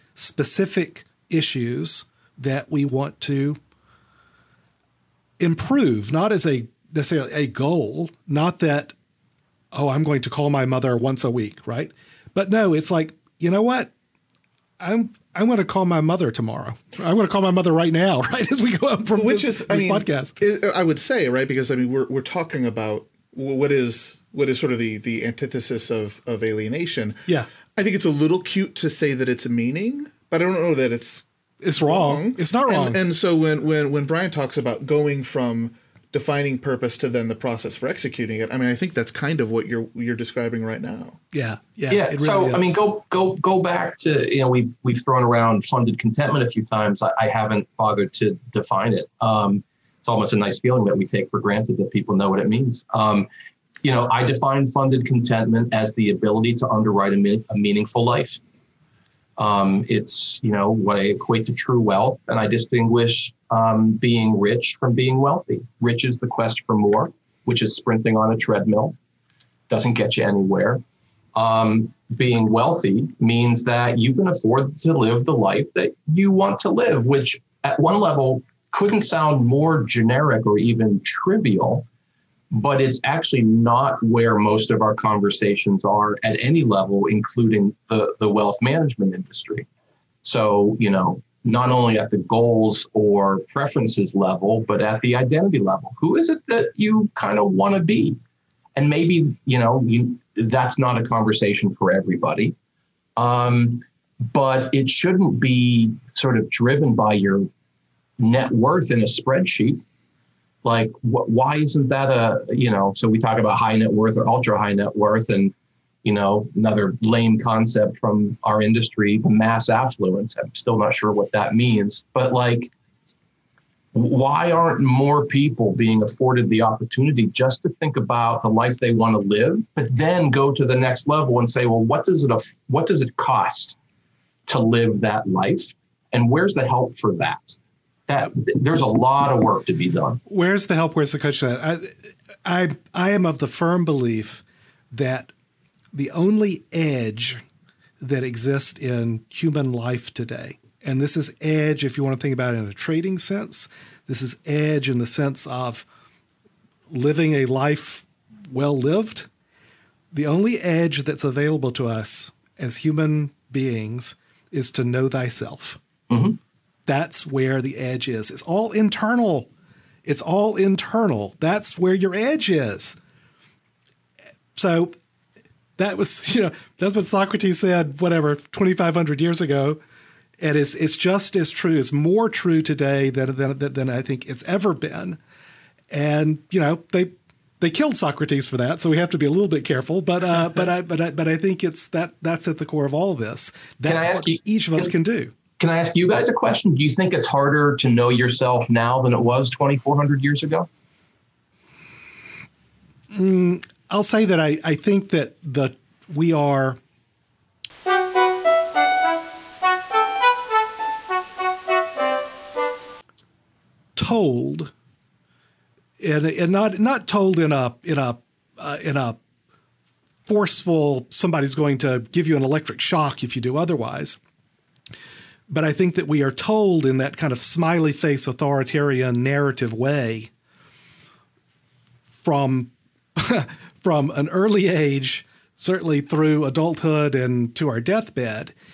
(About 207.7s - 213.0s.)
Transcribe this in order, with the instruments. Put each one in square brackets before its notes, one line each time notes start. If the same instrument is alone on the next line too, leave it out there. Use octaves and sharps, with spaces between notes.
[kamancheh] F#4 [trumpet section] G4
[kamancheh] F#4 [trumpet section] B4
[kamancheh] E5
[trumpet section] D4 [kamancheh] F#5
[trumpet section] E4
[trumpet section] F#4 [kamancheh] F#5
[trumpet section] A4 [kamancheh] G5
[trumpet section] B4
A4
[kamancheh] A5
[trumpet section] F#4
[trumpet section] F#4 [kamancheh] F#5
[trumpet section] F#4 [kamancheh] E5
[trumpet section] C4 [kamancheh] D5
[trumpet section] D4 [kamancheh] B4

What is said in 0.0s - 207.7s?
specific issues that we want to improve, not as a necessarily a goal, not that, oh, I'm going to call my mother once a week, right? But no, it's like, you know what? I'm I'm going to call my mother tomorrow. I'm going to call my mother right now, right as we go up from Which this, is, I this mean, podcast. It, I would say right because I mean we're we're talking about what is what is sort of the the antithesis of of alienation. Yeah, I think it's a little cute to say that it's a meaning, but I don't know that it's it's wrong. wrong. It's not wrong. And, and so when when when Brian talks about going from defining purpose to then the process for executing it. I mean, I think that's kind of what you're you're describing right now. Yeah, yeah, yeah. Really so is. I mean, go go go back to you know we've we've thrown around funded contentment a few times. I, I haven't bothered to define it. Um, it's almost a nice feeling that we take for granted that people know what it means. Um, you know, I define funded contentment as the ability to underwrite a, mi- a meaningful life. Um, it's you know what I equate to true wealth, and I distinguish um, being rich from being wealthy. Rich is the quest for more, which is sprinting on a treadmill, doesn't get you anywhere. Um, being wealthy means that you can afford to live the life that you want to live, which at one level couldn't sound more generic or even trivial, but it's actually not where most of our conversations are at any level, including the, the wealth management industry. So, you know, not only at the goals or preferences level, but at the identity level. Who is it that you kind of want to be? And maybe, you know, you, that's not a conversation for everybody. Um, but it shouldn't be sort of driven by your net worth in a spreadsheet. Like, wh- why isn't that a, you know, so we talk about high net worth or ultra high net worth, and, you know, another lame concept from our industry, mass affluence. I'm still not sure what that means, but like, why aren't more people being afforded the opportunity just to think about the life they want to live, but then go to the next level and say, well, what does it what does it cost to live that life, and where's the help for that? That there's a lot of work to be done. Where's the help? Where's the coach? I, I I am of the firm belief that the only edge that exists in human life today and this is edge if you want to think about it in a trading sense. This is edge in the sense of living a life well lived. The only edge that's available to us as human beings is to know thyself. Mm-hmm. That's where the edge is. It's all internal. It's all internal. That's where your edge is. So that was, you know, that's what Socrates said, whatever, 2,500 years ago and it's it's just as true. It's more true today than than, than I think it's ever been. And you know they they killed Socrates for that, so we have to be a little bit careful. But uh, but I but I but I think it's that that's at the core of all of this. That's what you, each of us can do. Can I ask you guys a question? Do you think it's harder to know yourself now than it was 2,400 years ago? Mm, I'll say that I, I think that the we are